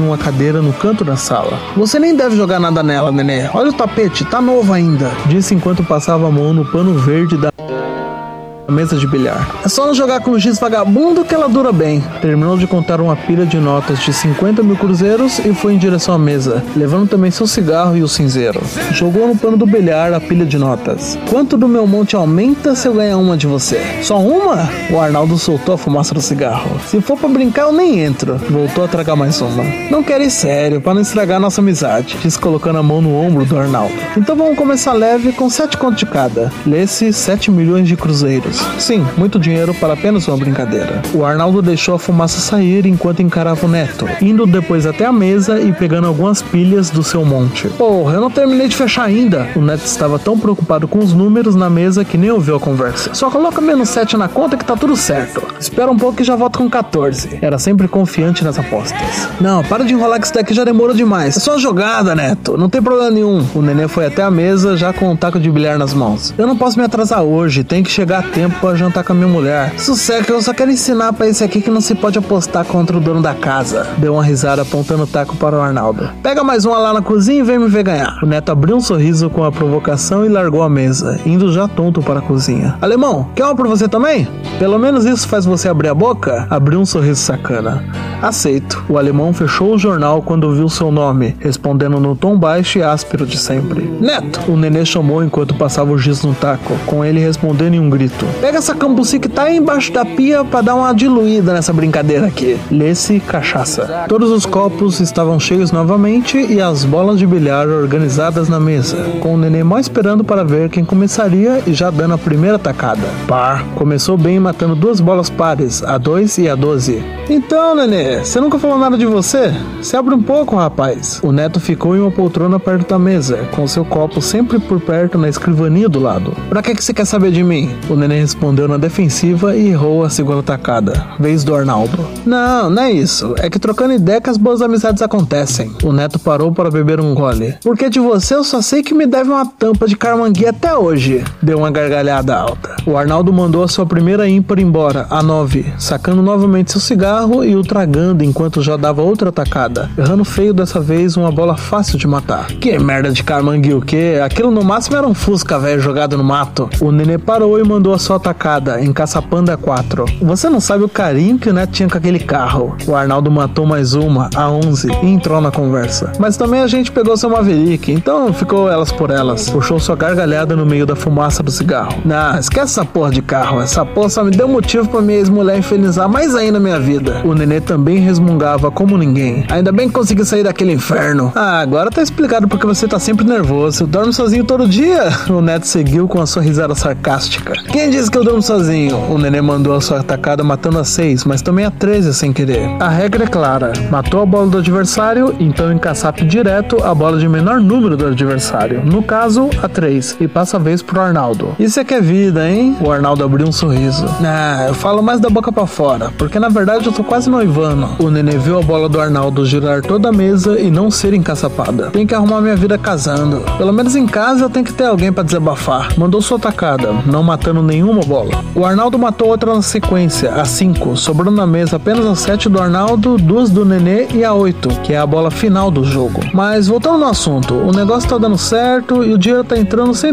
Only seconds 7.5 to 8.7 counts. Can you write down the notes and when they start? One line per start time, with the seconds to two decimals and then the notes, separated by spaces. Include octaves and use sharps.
7.58 D#3
7.68 C3
7.78 A#3
7.88 D#4
7.97 A#3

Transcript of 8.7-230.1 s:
mesa de bilhar. É só não jogar com o giz vagabundo que ela dura bem. Terminou de contar uma pilha de notas de 50 mil cruzeiros e foi em direção à mesa, levando também seu cigarro e o cinzeiro. Jogou no pano do bilhar a pilha de notas. Quanto do meu monte aumenta se eu ganhar uma de você? Só uma? O Arnaldo soltou a fumaça do cigarro. Se for para brincar, eu nem entro. Voltou a tragar mais uma. Não quero ir sério, para não estragar nossa amizade, disse colocando a mão no ombro do Arnaldo. Então vamos começar leve com sete contos de cada. Lê-se 7 milhões de cruzeiros. Sim, muito dinheiro para apenas uma brincadeira. O Arnaldo deixou a fumaça sair enquanto encarava o neto, indo depois até a mesa e pegando algumas pilhas do seu monte. Porra, eu não terminei de fechar ainda. O neto estava tão preocupado com os números na mesa que nem ouviu a conversa. Só coloca menos 7 na conta que tá tudo certo. Espera um pouco que já volto com 14. Era sempre confiante nas apostas. Não, para de enrolar que isso daqui já demorou demais. É só jogada, neto. Não tem problema nenhum. O nenê foi até a mesa já com um taco de bilhar nas mãos. Eu não posso me atrasar hoje. Tem que chegar a tempo para jantar com a minha mulher. Sossega, eu só quero ensinar para esse aqui que não se pode apostar contra o dono da casa. Deu uma risada apontando o taco para o Arnaldo. Pega mais uma lá na cozinha e vem me ver ganhar. O neto abriu um sorriso com a provocação e largou a mesa, indo já tonto para a cozinha. Alemão, quer uma pra você também? Pelo menos isso faz você abrir a boca? Abriu um sorriso sacana. Aceito. O alemão fechou o jornal quando viu seu nome, respondendo no tom baixo e áspero de sempre. Neto! O nenê chamou enquanto passava o giz no taco, com ele respondendo em um grito. Pega essa cambuci que tá aí embaixo da pia para dar uma diluída nessa brincadeira aqui. Lê-se cachaça. Todos os copos estavam cheios novamente e as bolas de bilhar organizadas na mesa, com o nenê mal esperando para ver quem começaria e já dando a primeira tacada. Par. Começou bem matando duas bolas pares, a 2 e a 12. Então, nenê, você nunca falou nada de você? Se abre um pouco, rapaz. O neto ficou em uma poltrona perto da mesa, com seu copo sempre por perto na escrivania do lado. Pra que, que você quer saber de mim? O nenê respondeu na defensiva e errou a segunda tacada. Vez do Arnaldo. Não, não é isso. É que trocando ideia que as boas amizades acontecem. O neto parou para beber um gole. Porque de você eu só sei que me deve uma tampa de carmangui até hoje. Deu uma gargalhada alta. O Arnaldo mandou a sua primeira ímpar embora, a 9, sacando novamente seu cigarro e o tragando enquanto já dava outra tacada, errando feio dessa vez uma bola fácil de matar. Que merda de carmangue o quê? Aquilo no máximo era um fusca velho jogado no mato. O nenê parou e mandou a sua tacada, encaçapando a 4. Você não sabe o carinho que o neto tinha com aquele carro. O Arnaldo matou mais uma, a 11, e entrou na conversa. Mas também a gente pegou seu Maverick, então ficou elas por elas. Puxou sua gargalhada no meio da fumaça do cigarro. Nah, esquece essa porra de carro. Essa porra só me deu motivo pra minha ex-mulher infernizar mais ainda minha vida. O nenê também resmungava como ninguém. Ainda bem que consegui sair daquele inferno. Ah, agora tá explicado porque você tá sempre nervoso. Dorme sozinho todo dia? O neto seguiu com a sua risada sarcástica. Quem disse que eu durmo sozinho? O nenê mandou a sua atacada matando a 6, mas também a 13 sem querer. A regra é clara: matou a bola do adversário, então encaçape direto a bola de menor número do adversário. No caso, a 3, e passa a vez pro Arnaldo. Isso é que é vida, hein? O Arnaldo abriu um sorriso. Ah, eu falo mais da boca para fora, porque na verdade eu tô quase noivando. O nenê viu a bola do Arnaldo girar toda a mesa e não ser encaçapada. Tem que arrumar minha vida casando. Pelo menos em casa eu tenho que ter alguém para desabafar. Mandou sua tacada, não matando nenhuma bola. O Arnaldo matou outra na sequência, a 5, sobrando na mesa apenas a 7 do Arnaldo, duas do Nenê e a 8, que é a bola final do jogo. Mas voltando no assunto, o negócio tá dando certo e o dinheiro tá entrando sem